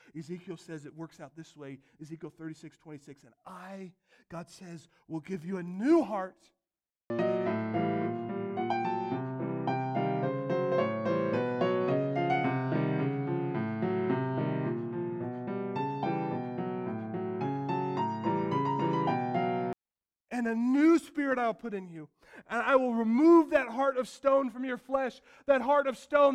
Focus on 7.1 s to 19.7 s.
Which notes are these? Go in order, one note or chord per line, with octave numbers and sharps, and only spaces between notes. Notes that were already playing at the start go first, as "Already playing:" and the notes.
Already playing: A#2 D5
F#3 D#5
A2 E5
E3 G3 F5
A#2
G3
A#2 F#5
G5
F#3 A5
C3
E3 G3
C3 G5
D#3 G3 F5
C#3 C5
F#3 C5
C5
A2 C#5
E3 G3 C5
B2 B4
F#3 C#5
C#3 D#5
F3 F5
F#5
C3
D#3 G3
C#3
F3
A2
F#3
C3
D#3 G3
A#2
F3
B2
G3
C#3 A5
E3 G3 G5
B2
F#3
A2
F#3
C#3 G#5
F#3 A5
A2 A#5
E3 G3 A#5
C#3 B5
A#5
E3 G3 A#5
B5
B2 G5
F#3 F5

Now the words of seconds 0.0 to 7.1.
Ezekiel says it works out this way Ezekiel 36, 26. And I, God says, will give you a new heart